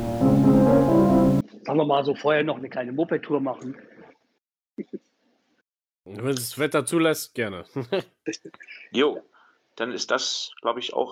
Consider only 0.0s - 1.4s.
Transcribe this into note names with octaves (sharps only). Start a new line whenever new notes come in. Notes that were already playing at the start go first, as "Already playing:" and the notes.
Already playing: A#2
C#3 G#3 C4
G#3 C4
C4
A#3 C#4
G3 E4
F4
C4 E4
C#3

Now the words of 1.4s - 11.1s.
Ja, sagen wir mal so vorher noch eine kleine Moped-Tour machen. Wenn das Wetter zulässt, gerne. jo, dann ist das, glaube ich, auch